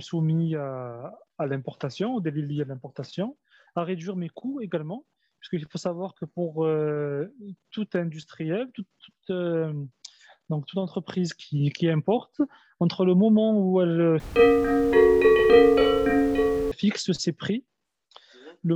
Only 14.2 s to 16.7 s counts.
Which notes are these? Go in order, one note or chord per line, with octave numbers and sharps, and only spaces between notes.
C#4 A#4
C#4
F#4 A4
A4
A4
C#4 A#4
A4 C5
C#4
A4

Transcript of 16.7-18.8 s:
fixe ses prix, le